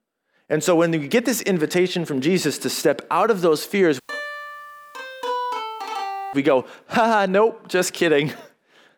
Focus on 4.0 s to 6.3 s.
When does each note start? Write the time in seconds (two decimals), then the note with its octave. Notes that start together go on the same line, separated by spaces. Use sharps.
4.09 D5
4.95 C5
5.23 B4
5.52 A4
5.80 G4
5.87 A4
5.95 G4